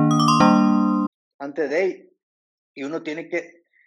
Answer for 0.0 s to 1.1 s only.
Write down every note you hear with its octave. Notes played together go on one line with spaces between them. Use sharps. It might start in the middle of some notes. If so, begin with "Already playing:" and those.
Already playing: D#3 A#3 D4
D#6
D6
C6 D#6
G3 A#3 D4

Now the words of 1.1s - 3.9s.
antes de y uno tiene que